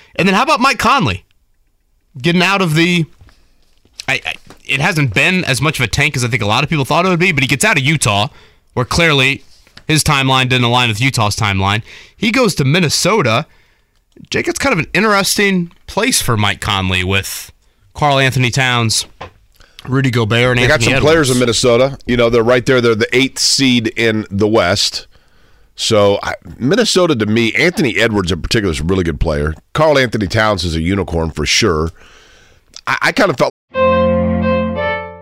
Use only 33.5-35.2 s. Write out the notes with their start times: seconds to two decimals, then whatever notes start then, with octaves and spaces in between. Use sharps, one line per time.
33.74 F2 F3 A3 C5
34.42 C5
34.76 A4 D5